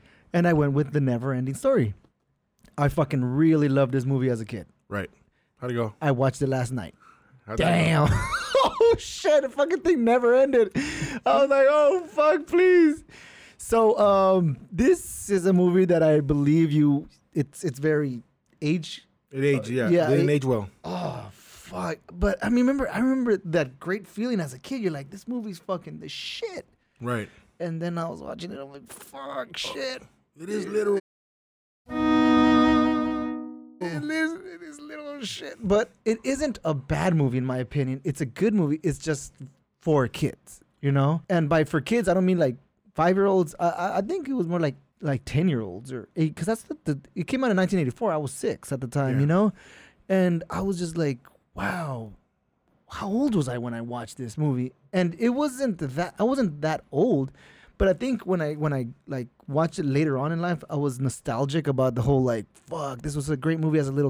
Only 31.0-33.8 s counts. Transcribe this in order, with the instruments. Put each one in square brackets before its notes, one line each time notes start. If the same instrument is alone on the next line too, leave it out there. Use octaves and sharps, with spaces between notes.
[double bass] B3 D#4